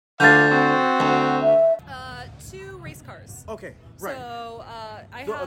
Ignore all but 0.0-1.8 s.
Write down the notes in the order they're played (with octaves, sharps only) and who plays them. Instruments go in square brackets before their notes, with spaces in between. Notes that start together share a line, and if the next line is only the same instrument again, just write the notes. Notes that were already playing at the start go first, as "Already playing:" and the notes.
[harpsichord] D2 D3 [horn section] F4 D5 F5 [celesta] G6 A6
[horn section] C4 F#4
[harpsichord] D2
[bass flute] E5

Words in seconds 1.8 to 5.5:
Uh, two race cars. Okay, right. So uh, I Th- have.